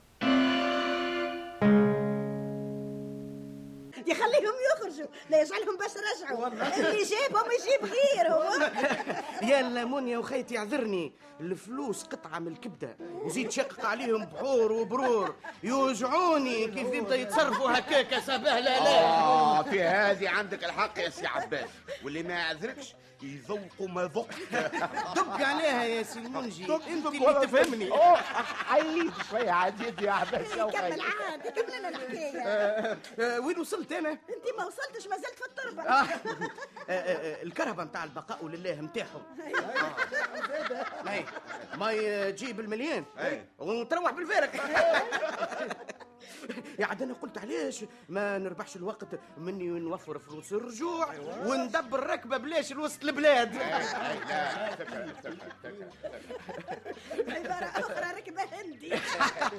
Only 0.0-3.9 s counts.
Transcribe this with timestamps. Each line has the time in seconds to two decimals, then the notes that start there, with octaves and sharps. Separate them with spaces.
0.23 C4 F4 C#5 D5 E5 F#6
1.62 C#3 G#3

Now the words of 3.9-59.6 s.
يخليهم يخرجوا. لا يجعلهم باش رجعوا. اللي يجيبهم يجيب غيرهم. يا لمون يا وخيتي اعذرني. الفلوس قطعة من الكبدة. وزيد شقق عليهم بحور وبرور. يوجعوني كيف يبدأ يتصرفوا هكاك سباه لا. لا آه في هذه عندك الحق يا سي عباس. واللي ما يعذركش يذوقوا ما ذقت دق عليها يا سي المنجي انت اللي تفهمني. حييت شوية عاد يا عباس كمل وخي. عاد كمل لنا الحكاية. آه، وين وصلت أنا؟ أنت ما وصلتش ما زلت في التربة. آه. آه، الكرهبة نتاع البقاء لله نتاعهم أي. ما يجيب المليان. وتروح بالفارق. يا عاد أنا قلت علاش ما نربحش الوقت مني نوفر فلوس الرجوع وندبر ركبة بلاش لوسط البلاد. عبارة أخرى ركبة هندي.